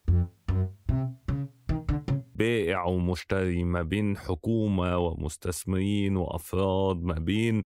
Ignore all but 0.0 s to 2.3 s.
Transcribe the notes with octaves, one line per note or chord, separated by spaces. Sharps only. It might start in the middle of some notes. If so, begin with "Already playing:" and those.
F2
F#2
C3
C#3
D#3
D3
C#3